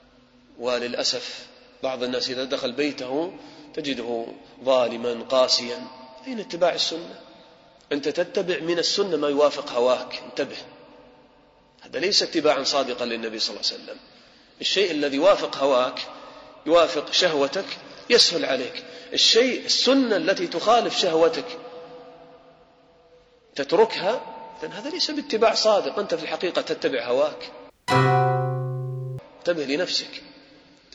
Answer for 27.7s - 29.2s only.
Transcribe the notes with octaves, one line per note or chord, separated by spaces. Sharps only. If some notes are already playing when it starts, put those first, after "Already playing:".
C3 F#4 B5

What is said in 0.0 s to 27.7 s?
وللأسف بعض الناس إذا دخل بيته تجده ظالما قاسيا. أين اتباع السنة؟ أنت تتبع من السنة ما يوافق هواك. انتبه. هذا ليس اتباعا صادقا للنبي صلى الله عليه وسلم. الشيء الذي يوافق هواك يوافق شهوتك يسهل عليك. الشيء السنة التي تخالف شهوتك تتركها إذن هذا ليس باتباع صادق. أنت في الحقيقة تتبع هواك.